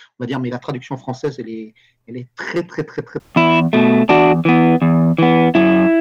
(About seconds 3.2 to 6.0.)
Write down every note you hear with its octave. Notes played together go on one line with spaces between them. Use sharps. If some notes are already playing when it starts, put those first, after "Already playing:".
E2 E4
B2 A3
E2 D4 F#4
E3 B3
E2
E3 B3
F#2 E4